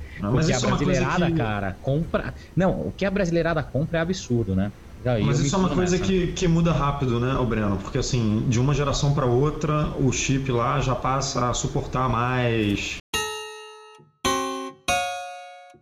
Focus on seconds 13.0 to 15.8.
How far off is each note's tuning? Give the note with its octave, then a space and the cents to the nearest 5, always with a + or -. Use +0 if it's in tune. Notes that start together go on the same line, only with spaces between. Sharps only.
A4 -40 A#5 +0
C4 +35 F#4 +35 C6 -40
C#5 +0 F5 +45 D#6 +0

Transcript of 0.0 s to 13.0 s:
Não, Porque a é brasileirada, é que... cara, compra. Não, o que a brasileirada compra é absurdo, né? Mas isso é uma coisa que, que muda rápido, né, o Breno? Porque assim, de uma geração para outra, o chip lá já passa a suportar mais,